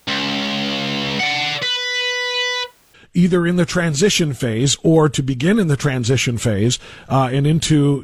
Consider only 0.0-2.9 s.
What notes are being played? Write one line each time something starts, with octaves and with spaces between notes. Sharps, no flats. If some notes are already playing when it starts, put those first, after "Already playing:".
C#2
D5 F#5
B4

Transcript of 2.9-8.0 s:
Either in the transition phase or to begin in the transition phase uh, and into,